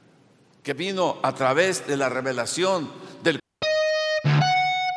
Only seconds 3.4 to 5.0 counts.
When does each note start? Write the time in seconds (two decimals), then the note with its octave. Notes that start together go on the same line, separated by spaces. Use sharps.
3.63 D#5
4.26 D2
4.42 F#5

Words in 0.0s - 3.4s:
que vino a través de la revelación del